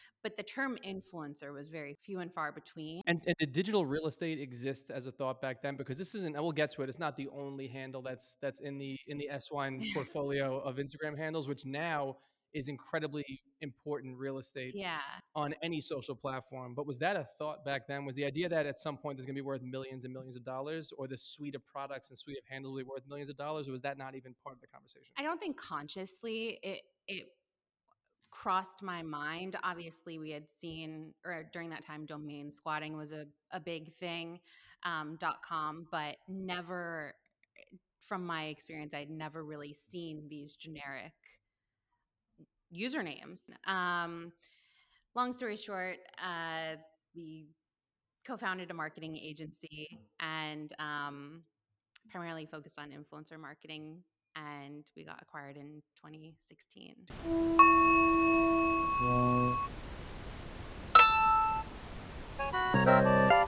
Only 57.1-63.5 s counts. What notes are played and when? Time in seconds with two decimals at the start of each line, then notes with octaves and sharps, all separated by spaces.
57.23 E4
57.59 C#6
59.00 B2
60.95 A5 E6
62.39 C#5 G#5
62.53 F#4 B5
62.74 C2 C#5 A#5
62.86 C4 A#4 C5 C#5 D#5 E5
63.05 D5 A5
63.30 G4 D5 F5 A5 B5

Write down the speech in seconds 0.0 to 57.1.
but the term influencer was very few and far between. And, and did digital real estate exist as a thought back then? Because this isn't. and We'll get to it. It's not the only handle that's that's in the in the Eswein portfolio of Instagram handles, which now is incredibly important real estate Yeah. on any social platform. But was that a thought back then? Was the idea that at some point there's going to be worth millions and millions of dollars, or the suite of products and suite of handles will be worth millions of dollars, or was that not even part of the conversation? I don't think consciously it it crossed my mind. Obviously, we had seen, or during that time, domain squatting was a, a big thing, um, .com, but never, from my experience, I'd never really seen these generic usernames. Um, long story short, uh, we co-founded a marketing agency and um, primarily focused on influencer marketing and we got acquired in 2016.